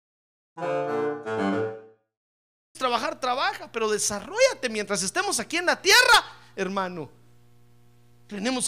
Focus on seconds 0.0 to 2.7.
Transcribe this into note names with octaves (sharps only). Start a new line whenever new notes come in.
E3
D3 F3
A#2 D3
A2
G2
A2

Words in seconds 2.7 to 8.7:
trabajar, trabaja. Pero desarrollate mientras estemos aquí en la tierra, hermano. Tenemos